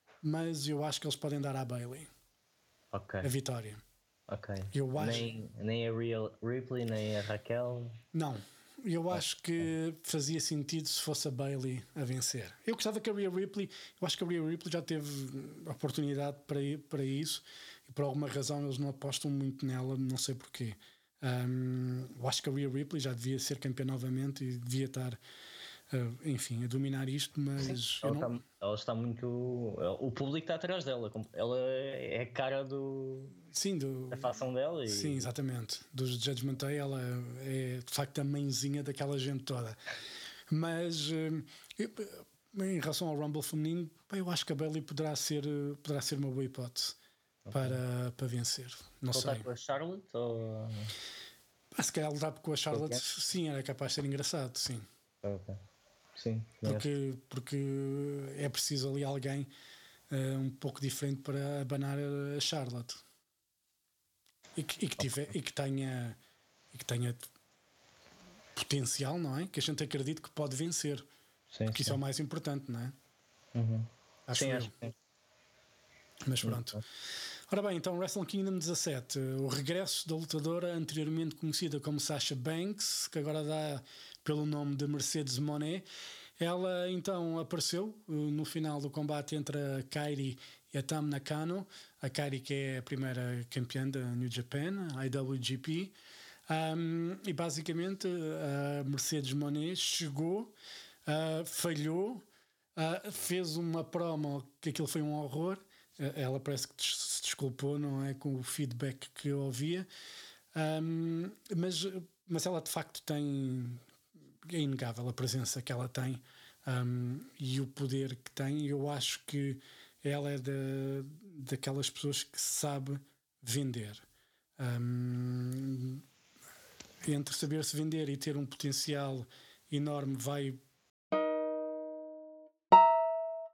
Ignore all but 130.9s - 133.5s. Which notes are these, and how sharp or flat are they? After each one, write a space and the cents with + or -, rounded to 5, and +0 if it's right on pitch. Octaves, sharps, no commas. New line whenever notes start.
D#4 +0 A#4 +35
E5 -10 A#5 +0